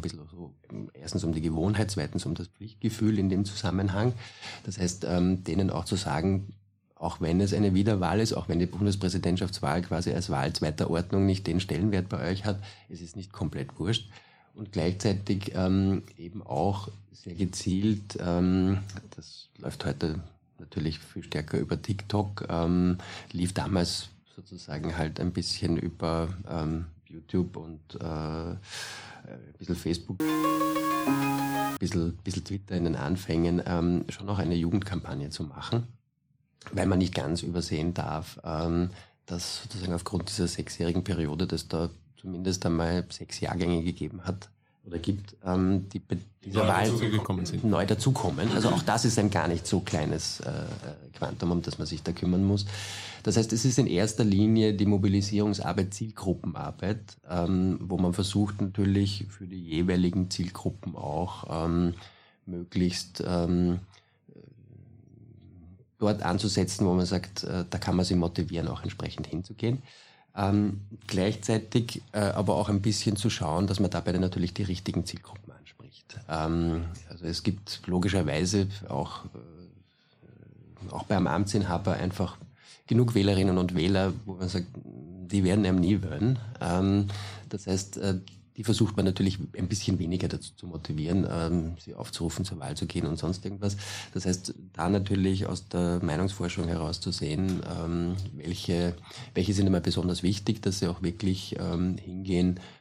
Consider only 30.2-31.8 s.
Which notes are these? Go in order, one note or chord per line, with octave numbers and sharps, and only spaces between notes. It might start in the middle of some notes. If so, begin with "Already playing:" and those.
Already playing: D#3
F4
C#5
C#5
C#5
F4
C#3 G#5
G#4
G#5
D#5